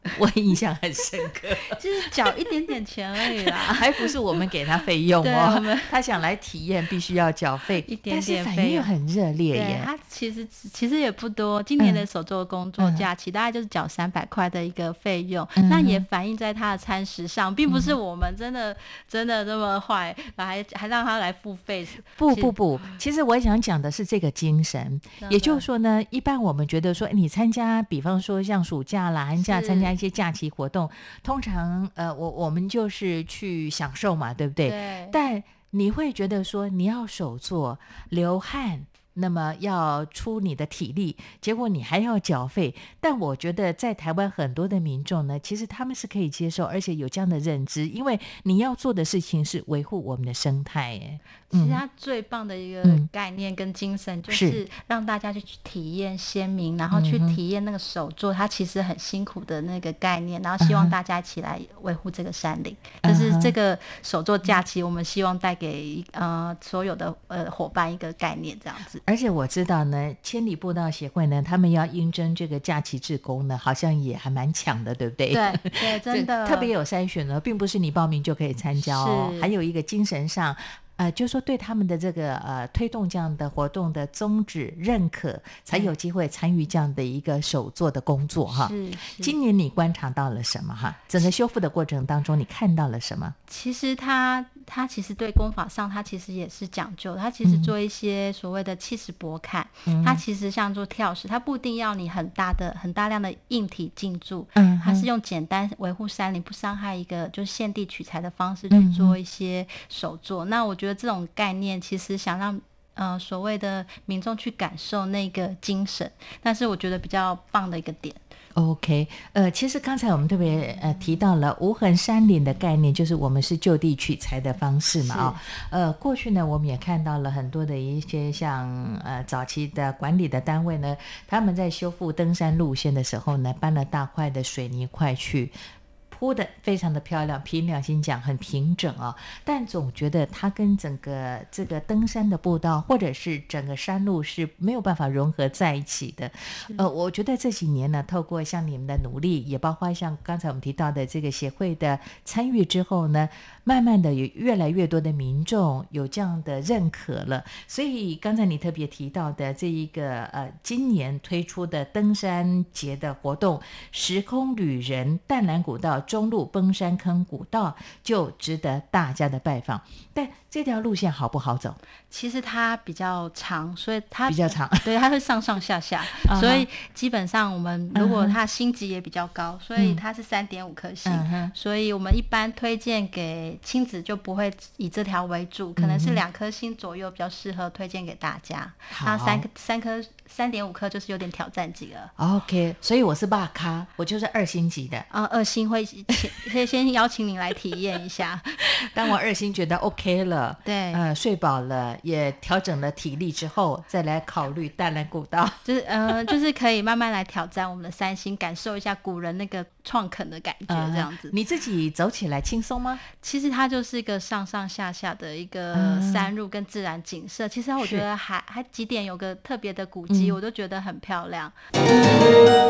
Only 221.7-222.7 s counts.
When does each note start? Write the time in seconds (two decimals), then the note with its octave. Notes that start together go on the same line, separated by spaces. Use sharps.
221.74 C#3 E3 B3 D#4 F4 G4
221.86 B3 A#4
222.03 A2 D3 A#4 A5
222.20 A#3 A#4 D#5
222.46 F#5